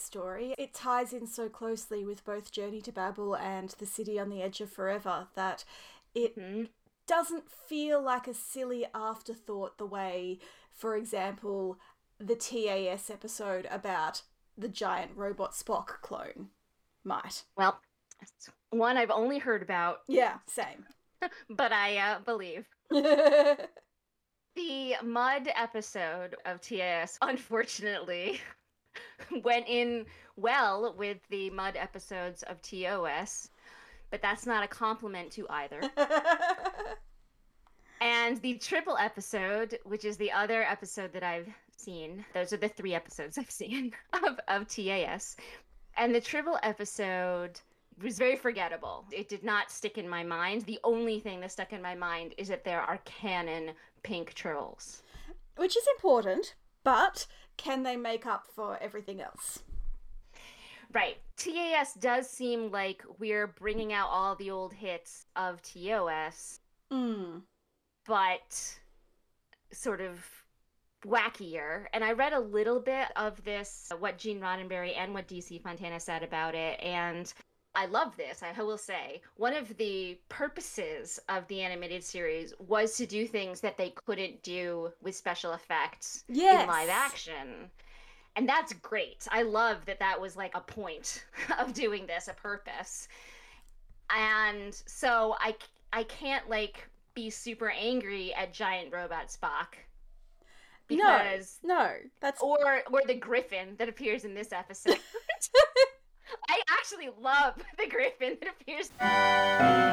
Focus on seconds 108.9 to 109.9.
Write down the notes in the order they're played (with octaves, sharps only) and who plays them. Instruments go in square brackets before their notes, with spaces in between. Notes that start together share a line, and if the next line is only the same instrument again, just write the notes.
[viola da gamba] G2 G3 [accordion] D5 F#5 [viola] G5 B5
[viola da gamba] B2 F#3 [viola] C4 [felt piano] F5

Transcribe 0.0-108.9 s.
story. It ties in so closely with both Journey to Babel and The City on the Edge of Forever that it Mhm. doesn't feel like a silly afterthought the way, for example, the TAS episode about the giant robot Spock clone might. Well, one I've only heard about, Yeah, same. but I uh, believe. The mud episode of TAS, unfortunately, went in well with the mud episodes of TOS, but that's not a compliment to either. and the triple episode, which is the other episode that I've seen, those are the three episodes I've seen of, of TAS. And the triple episode was very forgettable. It did not stick in my mind. The only thing that stuck in my mind is that there are canon pink trolls. Which is important, but can they make up for everything else? Right. TAS does seem like we're bringing out all the old hits of TOS, Mm. but sort of wackier. And I read a little bit of this, what Gene Roddenberry and what DC Fontana said about it, and I love this, I will say. One of the purposes of the animated series was to do things that they couldn't do with special effects Yes. in live action. And that's great. I love that that was like a point of doing this, a purpose. And so I I can't like be super angry at giant robot Spock because no, no, that's or or the griffin that appears in this episode. I actually love the griffin that appears